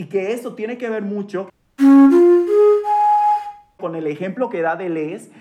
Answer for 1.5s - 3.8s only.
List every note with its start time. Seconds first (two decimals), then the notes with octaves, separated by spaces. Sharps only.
1.80 C#4
2.11 F4
2.48 G#4
2.85 G#5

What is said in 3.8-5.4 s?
con el ejemplo que da Deleuze